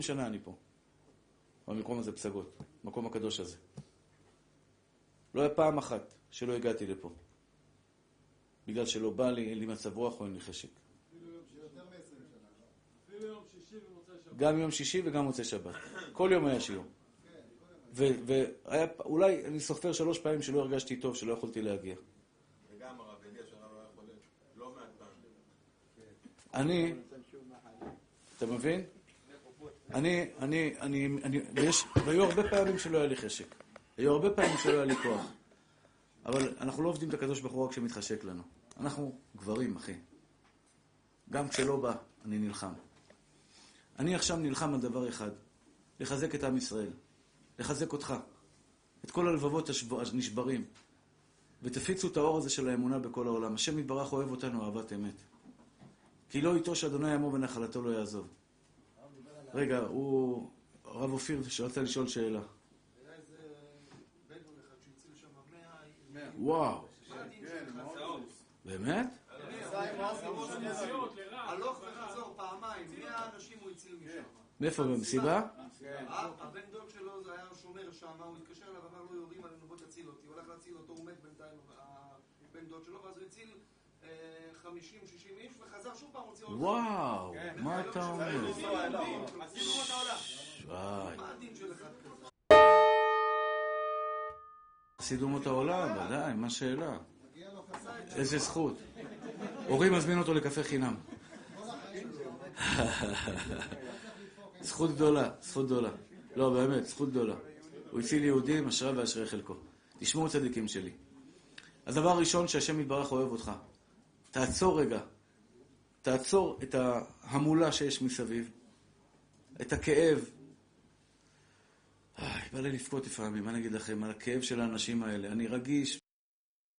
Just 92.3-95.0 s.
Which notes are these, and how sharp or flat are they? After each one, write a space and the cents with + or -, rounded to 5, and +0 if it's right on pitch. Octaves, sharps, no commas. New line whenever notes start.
A4 -10 D#5 -25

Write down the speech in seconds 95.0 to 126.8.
חסיד אומות העולם, ודאי, מה השאלה? איזה זכות. אורי מזמין אותו לקפה חינם. זכות גדולה, זכות גדולה. לא, באמת, זכות גדולה. הוא הציל יהודים, אשרה ואשרי חלקו. תשמעו צדיקים שלי. הדבר הראשון שהשם יתברך אוהב אותך, תעצור רגע. תעצור את ההמולה שיש מסביב, את הכאב. איי, בא לי לבכות לפעמים, מה אני אגיד לכם, על הכאב של האנשים האלה. אני רגיש